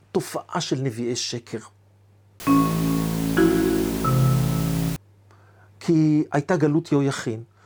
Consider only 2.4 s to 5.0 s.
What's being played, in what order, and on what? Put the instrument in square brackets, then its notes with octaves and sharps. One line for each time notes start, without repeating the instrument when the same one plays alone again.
[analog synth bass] A1 [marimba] C#4
[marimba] F3 E4 F#4
C3